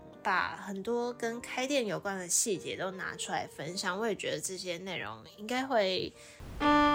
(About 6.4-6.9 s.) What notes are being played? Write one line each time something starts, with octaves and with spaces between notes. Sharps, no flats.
D4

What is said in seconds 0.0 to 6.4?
把很多跟开店有关的细节都拿出来分享，我也觉得这些内容应该会